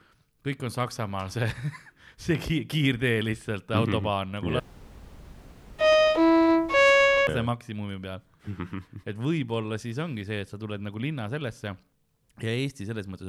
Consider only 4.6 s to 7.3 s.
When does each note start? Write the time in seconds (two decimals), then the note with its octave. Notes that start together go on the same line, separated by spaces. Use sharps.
5.81 D#5
6.18 E4
6.71 C#5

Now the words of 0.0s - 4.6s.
kõik on Saksamaal see, see ki- kiirtee lihtsalt, autobaan nagu Jaa.